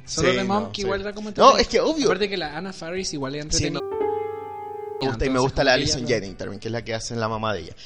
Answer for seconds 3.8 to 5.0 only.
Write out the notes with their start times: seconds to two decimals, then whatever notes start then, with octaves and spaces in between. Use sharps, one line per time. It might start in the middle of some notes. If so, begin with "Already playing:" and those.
Already playing: G4
3.91 A4
4.01 G#4